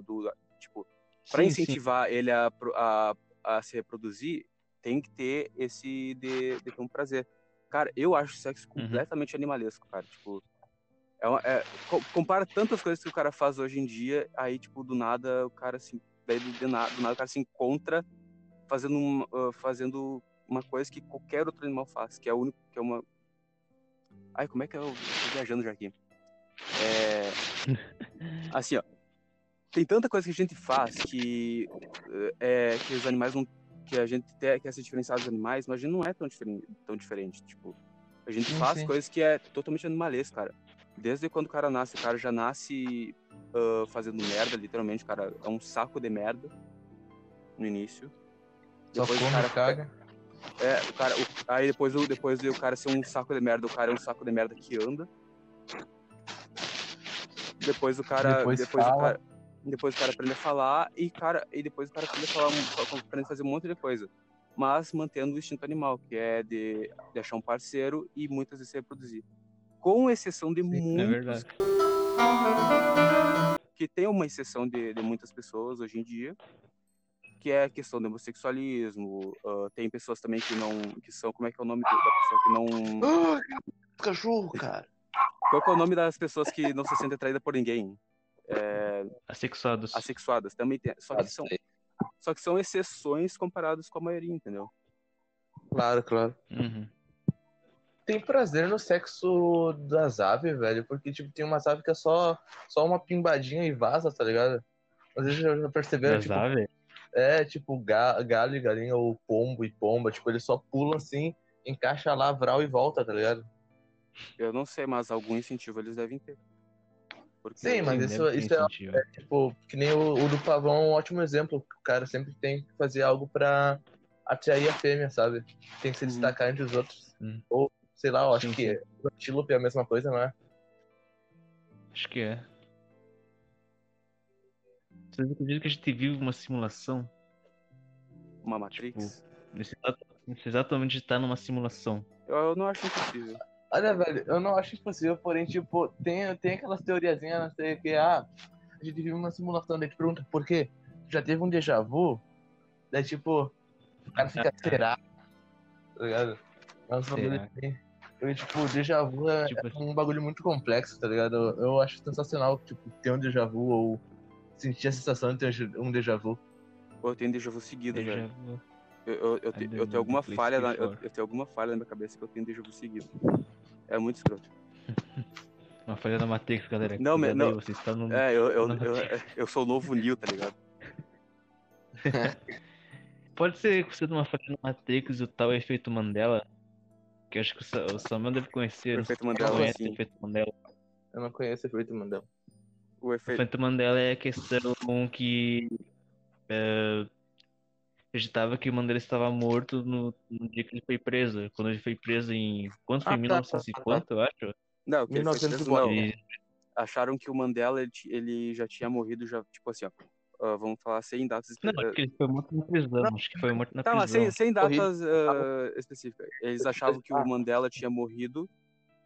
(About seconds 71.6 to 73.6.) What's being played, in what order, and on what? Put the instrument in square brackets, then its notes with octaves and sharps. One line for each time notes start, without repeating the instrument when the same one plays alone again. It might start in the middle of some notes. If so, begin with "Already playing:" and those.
Already playing: [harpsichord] G3
E4
[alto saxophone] A#3 [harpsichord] B3
[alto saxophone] A3
[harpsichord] E3
[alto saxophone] D4
[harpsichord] E3 [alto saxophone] D4
[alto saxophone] D#4
D4
[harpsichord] E3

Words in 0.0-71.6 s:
Do, tipo, pra Sim, sim. incentivar ele a, a, a se reproduzir, tem que ter esse de, de ter um prazer. Cara, eu acho sexo Uhum. completamente animalesco, cara. Tipo, é, uma- é, co- compara tantas coisas que o cara faz hoje em dia, aí, tipo, do nada o cara se. daí Do, nada, do nada o cara se encontra fazendo, um, ah, fazendo uma coisa que qualquer outro animal faz, que é o único, que é uma. Ai, como é que eu tô viajando já aqui? É. Assim, ó. Tem tanta coisa que a gente faz que é que os animais não que a gente te- quer ser diferenciado dos animais, mas a gente não é tão diferente, tão diferente, tipo, a gente faz sim. coisas que é totalmente animalesco, cara. Desde quando o cara nasce, o cara já nasce ah, fazendo merda, literalmente, o cara é um saco de merda no início. Só Depois o cara caga. é, o cara, o- aí depois, o- depois de o cara ser um saco de merda, o cara é um saco de merda que anda. Depois o cara. Depois Depois, o fala. cara. Depois o cara aprende a falar e, cara, e depois o cara aprende a falar, aprende a fazer um monte de coisa. Mas mantendo o instinto animal, que é de, de achar um parceiro e muitas vezes se reproduzir. Com exceção de É muitos verdade.